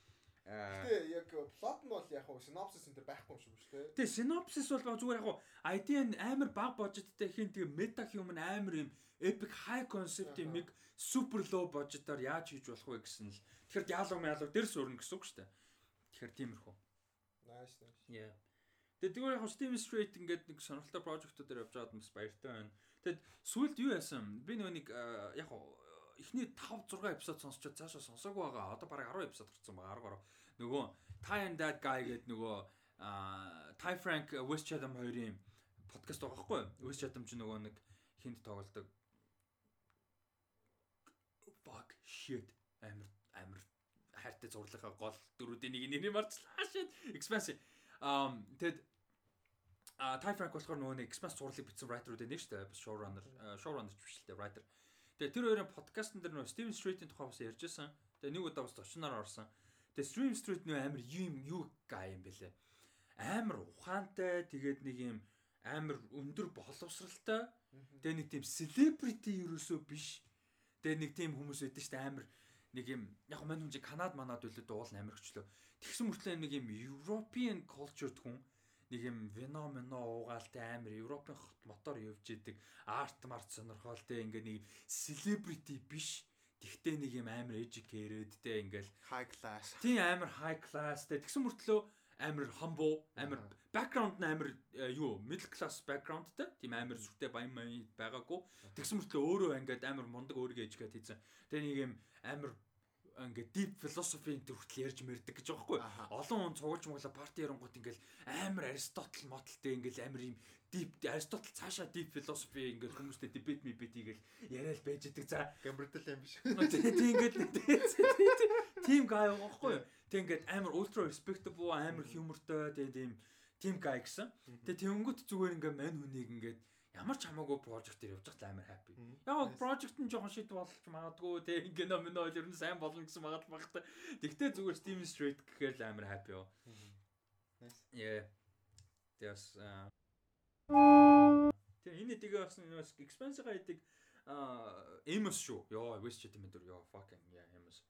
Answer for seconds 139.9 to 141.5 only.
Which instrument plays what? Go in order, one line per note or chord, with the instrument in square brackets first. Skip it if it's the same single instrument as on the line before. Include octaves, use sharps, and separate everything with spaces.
[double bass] D4 [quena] G#5